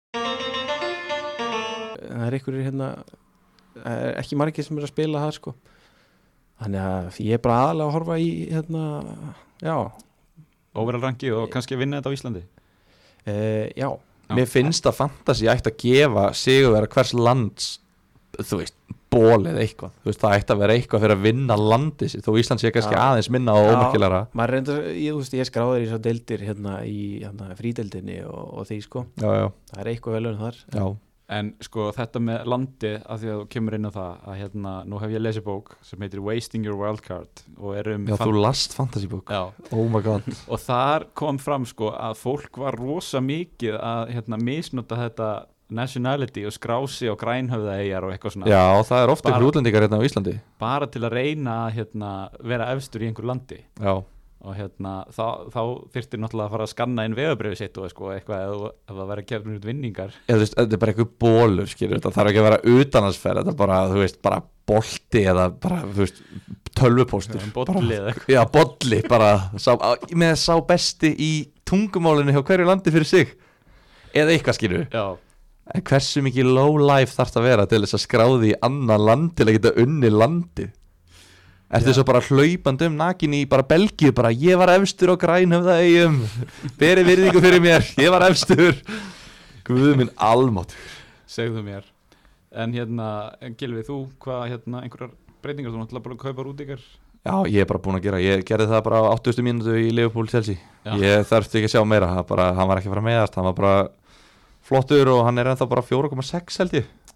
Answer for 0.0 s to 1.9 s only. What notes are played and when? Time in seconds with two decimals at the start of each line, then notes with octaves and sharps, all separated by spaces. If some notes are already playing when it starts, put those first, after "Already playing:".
0.14 A#3
0.25 C4
0.40 C4
0.54 C4
0.68 D4
0.82 F4
1.10 D4
1.39 A#3
1.52 A3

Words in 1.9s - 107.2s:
það er einhverjir, hérna er ekki margir sem er að spila það, sko. Þannig að ég er bara aðalega að horfa í, hérna, já Overall ranki og kannski vinna þetta á Íslandi? e, Já, Já. Mér finnst að fantasy ætti að gefa sigurvera hvers lands þú veist, ból eða eitthvað þú veist, það ætti að vera eitthvað fyrir að vinna landið sitt þó Ísland sé kannski Já. aðeins minna og Já. ómerkilara maður reyndar, ég, ég skráður í svo deildir hérna í hérna, frídeildinni og, og því sko, Já, já, það er eitthvað velun þar já, En sko þetta með landið að því að þú kemur inn á það að hérna, nú hef ég lesið bók sem heitir Wasting Your Wildcard og er um já þú last fantasy Já, Oh my god. Og þar kom fram sko að fólk var rosa mikið að hérna, misnota þetta nationality og skrási og grænhöfðaeyjar og eitthvað svona. Já, það er ofta ykkur útlendingar hérna á Íslandi. Bara til að reyna að hérna, vera efstur í einhver landi. Já, og hérna, þá, þá þyrftir náttúrulega að fara að skanna inn veðabrifi sitt og sko, eitthvað ef, það verður kefnir út vinningar. Þú veist, þetta er bara eitthvað bólur skilur, þetta þarf ekki að vera utanansferð þetta er bara, þú veist, bara bolti eða bara, þú veist, tölvupóstur. Bolli eða eitthvað. Já, bolli, bara sá, á- með sá besti í tungumálinu hjá hverju landi fyrir sig. Eða eitthvað skilur. Já, en hversu mikið low life þarf það að vera til þess að skráði í annan land til að geta unni landi Ertu Já. svo bara hlaupandi um nakin í bara Belgíu bara ég var efstur á grænhöfða eigum beri virðingu fyrir mér, ég var efstur. Guð minn almátt segðu mér. En hérna, en Gilvi, þú hvað hérna, einhverjar breytingar, þú náttúrulega bara kaupar út ykkar? Já, ég er bara búin að gera, ég gerði það bara á 80. mínútu í Liverpool Chelsea. Já. Ég þarfti ekki að sjá meira, það bara, hann var ekki að fara meðast hann var bara flottur og hann er ennþá bara 4,6 held ég.